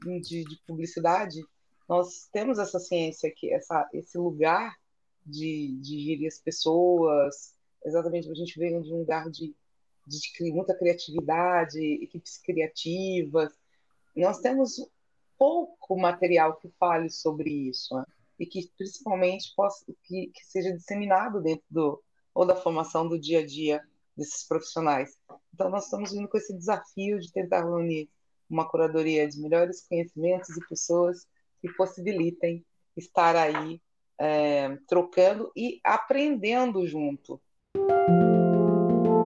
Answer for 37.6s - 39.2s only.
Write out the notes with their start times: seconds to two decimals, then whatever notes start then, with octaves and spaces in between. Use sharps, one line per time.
37.75 G4
37.89 F5
38.08 F3
38.21 A3
38.34 F4
38.53 G#4
38.68 G#3
38.90 A#3
39.05 A4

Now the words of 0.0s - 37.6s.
de, de publicidade, nós temos essa ciência aqui, essa, esse lugar de, de gerir as pessoas, exatamente a gente veio de um lugar de, de muita criatividade, equipes criativas. Nós temos pouco material que fale sobre isso, né? e que principalmente possa, que, que seja disseminado dentro do, ou da formação do dia a dia desses profissionais. Então, nós estamos vindo com esse desafio de tentar reunir uma curadoria de melhores conhecimentos e pessoas que possibilitem estar aí é, trocando e aprendendo junto.